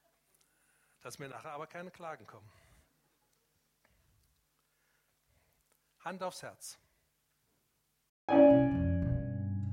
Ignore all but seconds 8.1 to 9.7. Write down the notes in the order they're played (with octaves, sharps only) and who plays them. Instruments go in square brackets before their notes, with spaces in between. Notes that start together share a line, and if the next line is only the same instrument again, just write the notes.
[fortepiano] C#4 D5 G#5
[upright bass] C3
F2 F3
G2 B2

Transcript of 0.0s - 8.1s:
dass mir nachher aber keine Klagen kommen. Hand aufs Herz.